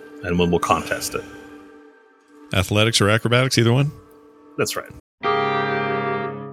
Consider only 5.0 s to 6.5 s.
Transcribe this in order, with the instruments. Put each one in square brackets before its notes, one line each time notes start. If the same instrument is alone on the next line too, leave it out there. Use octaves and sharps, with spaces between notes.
[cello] G#2 C#3 [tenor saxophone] A#3 [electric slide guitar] G4 [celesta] G#4 D6 D#6